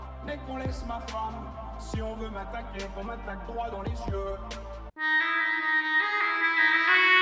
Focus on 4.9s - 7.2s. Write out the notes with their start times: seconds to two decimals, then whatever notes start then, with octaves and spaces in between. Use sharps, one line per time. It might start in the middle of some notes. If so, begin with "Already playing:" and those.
4.99 D#4
5.20 E4
5.40 D#4
5.60 D#4
5.82 D#4
6.02 G#4
6.21 E4
6.42 E4
6.58 D#4
6.73 E4
6.88 F#4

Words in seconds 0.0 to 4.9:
Mais qu'on laisse ma femme. Si on veut m'attaquer, qu'on m'attaque droit dans les yeux.